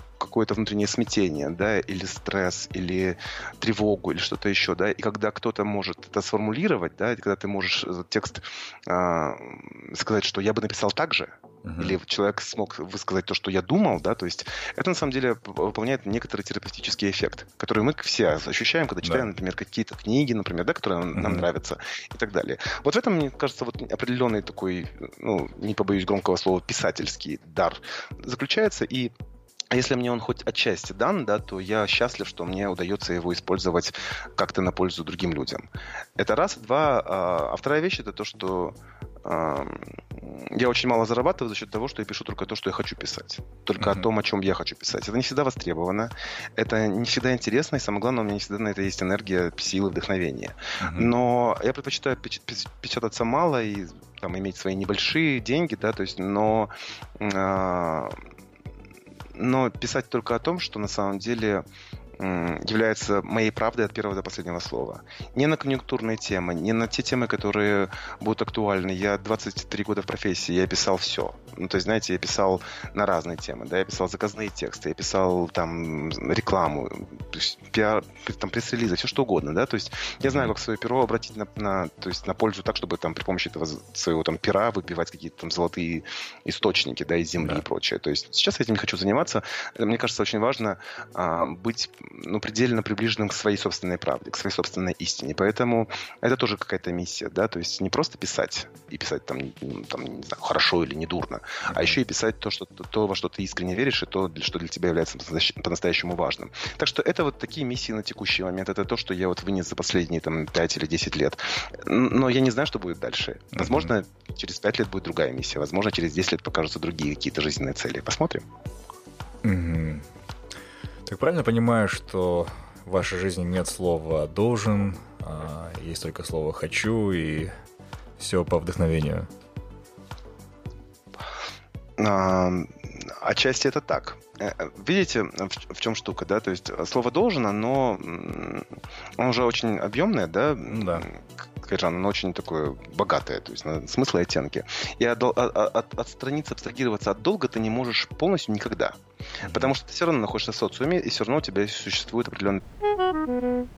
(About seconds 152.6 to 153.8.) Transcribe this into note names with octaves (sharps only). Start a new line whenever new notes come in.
G#4
F#4
D#4
B3
B3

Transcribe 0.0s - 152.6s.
какое-то внутреннее смятение, да, или стресс, или тревогу, или что-то еще, да, и когда кто-то может это сформулировать, да, и когда ты можешь этот текст а, сказать, что я бы написал так же, uh-huh. или человек смог высказать то, что я думал, да, то есть это на самом деле выполняет некоторый терапевтический эффект, который мы все ощущаем, когда читаем, да. например, какие-то книги, например, да, которые uh-huh. нам нравятся и так далее. Вот в этом, мне кажется, вот определенный такой, ну, не побоюсь громкого слова, писательский дар заключается, и если мне он хоть отчасти дан, да, то я счастлив, что мне удается его использовать как-то на пользу другим людям. Это раз. Два. А, а вторая вещь это то, что я очень мало зарабатываю за счет того, что я пишу только то, что я хочу писать. Только mm-hmm. о том, о чем я хочу писать. Это не всегда востребовано, это не всегда интересно, и самое главное, у меня не всегда на это есть энергия, силы, вдохновение. Mm-hmm. Но я предпочитаю печататься мало и там, иметь свои небольшие деньги, да, то есть, но а, но писать только о том, что на самом деле является моей правдой от первого до последнего слова. Не на конъюнктурные темы, не на те темы, которые будут актуальны. Я 23 года в профессии, я писал все. Ну, то есть, знаете, я писал на разные темы, да, я писал заказные тексты, я писал там рекламу, пиар, там пресс-релизы, все что угодно, да, то есть я знаю, как свое перо обратить на, на, то есть на пользу так, чтобы там при помощи этого своего там пера выбивать какие-то там золотые источники, да, из земли да. и прочее. То есть сейчас я этим не хочу заниматься. Мне кажется, очень важно а, быть ну, предельно приближенным к своей собственной правде, к своей собственной истине. Поэтому это тоже какая-то миссия, да, то есть не просто писать и писать там, там не знаю, хорошо или недурно, mm-hmm. а еще и писать то, что, то, во что ты искренне веришь, и то, что для тебя является по-настоящему важным. Так что это вот такие миссии на текущий момент. Это то, что я вот вынес за последние там 5 или 10 лет. Но я не знаю, что будет дальше. Возможно, mm-hmm. через 5 лет будет другая миссия. Возможно, через 10 лет покажутся другие какие-то жизненные цели. Посмотрим. Mm-hmm. Так правильно понимаю, что в вашей жизни нет слова «должен», а есть только слово «хочу» и все по вдохновению? А, отчасти это так. Э, видите, в, в чем штука, да? То есть слово должен, оно, оно уже очень объемное, да? Да. Кайджан, оно очень такое богатое, то есть на смыслы и оттенки. И от, от, от, отстраниться, абстрагироваться от долга ты не можешь полностью никогда. Потому что ты все равно находишься в социуме, и все равно у тебя существует определенное